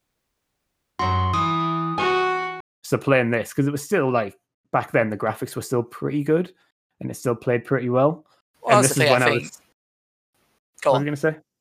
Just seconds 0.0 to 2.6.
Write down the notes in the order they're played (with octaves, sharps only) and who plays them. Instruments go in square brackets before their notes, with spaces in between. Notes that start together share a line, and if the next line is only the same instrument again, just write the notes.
[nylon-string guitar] F#2 F#4 [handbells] C6
[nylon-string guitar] E3 [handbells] D#6
[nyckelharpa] F#4 [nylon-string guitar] G#5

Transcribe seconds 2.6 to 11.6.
So playing this because it was still like back then the graphics were still pretty good and it still played pretty well. Well, and this is when I I was. Go What were you on. gonna say?